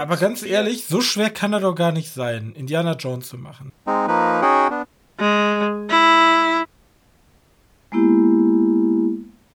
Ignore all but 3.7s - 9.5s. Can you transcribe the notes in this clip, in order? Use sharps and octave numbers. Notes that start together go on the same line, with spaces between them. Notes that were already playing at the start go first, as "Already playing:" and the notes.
G#3 C4 D#4
F3 A#3 D#4 B4
C#4 D#4 F#4 G#4 F#5 G5
B3 D4
G#3
E4
G#3 A#3 B3 E4 G4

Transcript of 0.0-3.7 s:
Aber ganz ehrlich, so schwer kann er doch gar nicht sein, Indiana Jones zu machen.